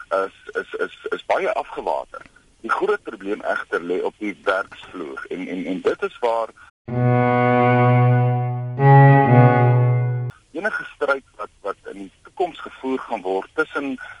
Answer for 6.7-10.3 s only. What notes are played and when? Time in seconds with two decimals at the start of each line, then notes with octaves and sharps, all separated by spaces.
6.92 B2
8.79 C#3
9.25 B2